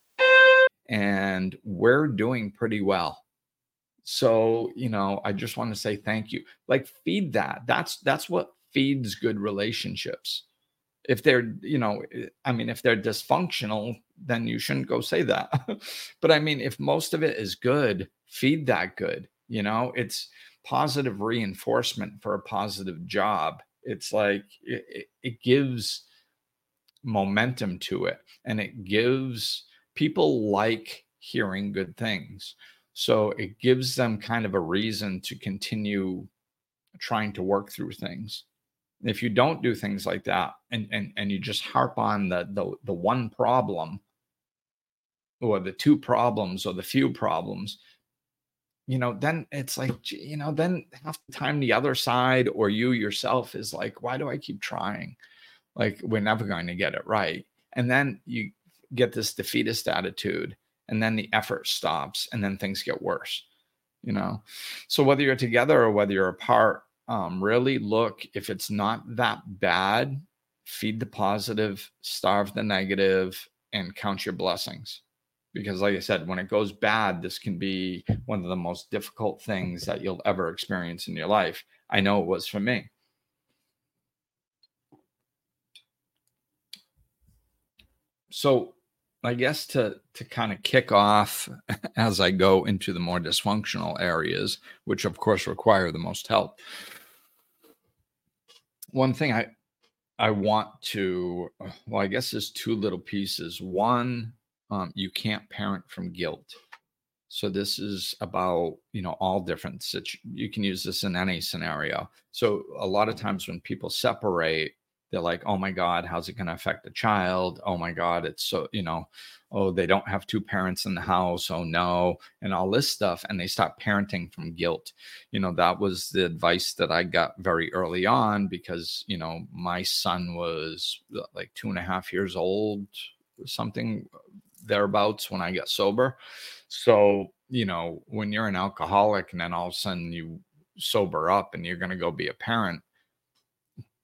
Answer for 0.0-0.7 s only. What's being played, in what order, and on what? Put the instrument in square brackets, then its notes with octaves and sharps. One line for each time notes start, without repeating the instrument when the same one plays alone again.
[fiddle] C5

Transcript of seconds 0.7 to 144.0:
and we're doing pretty well so you know i just want to say thank you. Like feed that. That's that's what feeds good relationships. If they're you know eh, i mean if they're dysfunctional then you shouldn't go say that. But i mean if most of it is good feed that good you know? It's positive reinforcement for a positive job. It's like it, it gives momentum to it and it gives people like hearing good things so it gives them kind of a reason to continue trying to work through things. If you don't do things like that and and, and you just harp on the, the the one problem or the two problems or the few problems you know then it's like you know then half the time the other side or you yourself is like why do i keep trying? Like we're never going to get it right. And then you get this defeatist attitude and then the effort stops and then things get worse you know? So whether you're together or whether you're apart um, really look if it's not that bad feed the positive starve the negative and count your blessings. Because like i said when it goes bad this can be one of the most difficult things that you'll ever experience in your life. I know it was for me. So i guess to to kind of kick off as i go into the more dysfunctional areas which of course require the most help one thing I I want to well, I guess there's two little pieces. One, um, you can't parent from guilt. So this is about you know all different situ- you can use this in any scenario. So a lot of times when people separate, they're like, oh my God, how's it going to affect the child? Oh my God, it's so, you know, oh, they don't have two parents in the house. Oh no, and all this stuff. And they start parenting from guilt. You know, that was the advice that I got very early on because, you know, my son was uh, like two and a half years old, something thereabouts when I got sober. So, you know, when you're an alcoholic and then all of a sudden you sober up and you're going to go be a parent,